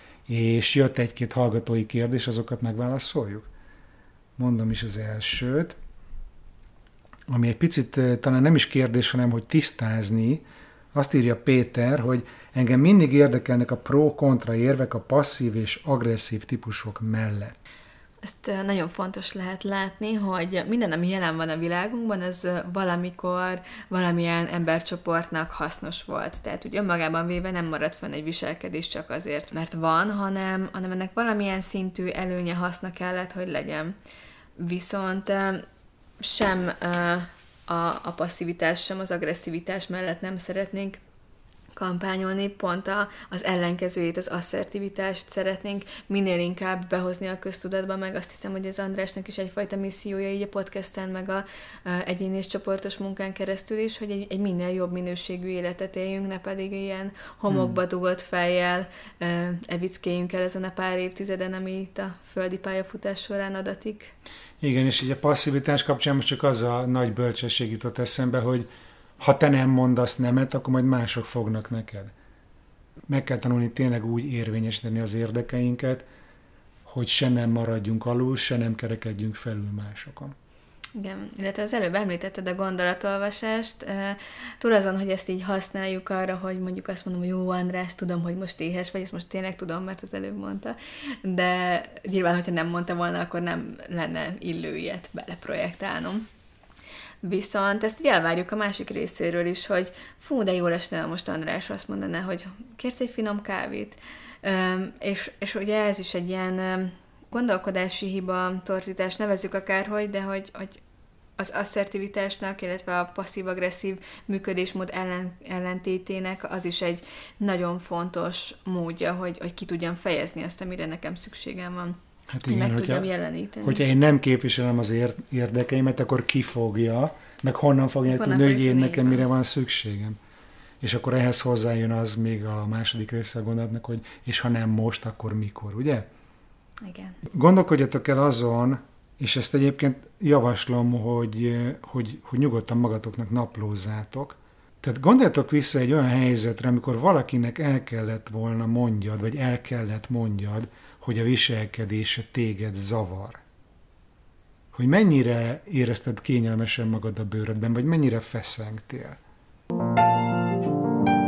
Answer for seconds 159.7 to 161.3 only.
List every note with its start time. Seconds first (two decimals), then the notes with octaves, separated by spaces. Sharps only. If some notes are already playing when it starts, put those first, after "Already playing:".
Already playing: F3 A3 A#3
159.80 A#2
159.97 A#2 F5 A5
160.15 A#3
160.32 F3
160.50 G3
160.66 D3
160.84 A#3
161.01 G2
161.07 G5